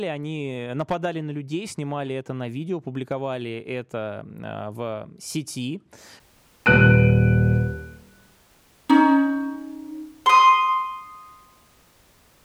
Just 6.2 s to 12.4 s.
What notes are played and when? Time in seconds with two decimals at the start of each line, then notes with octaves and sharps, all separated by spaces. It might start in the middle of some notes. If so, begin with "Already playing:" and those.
6.66 D#1 B4 F#6 D7 D#7
8.89 C#4 D#4
10.26 C6 D#6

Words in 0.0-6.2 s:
Они нападали на людей, снимали это на видео, публиковали это в сети.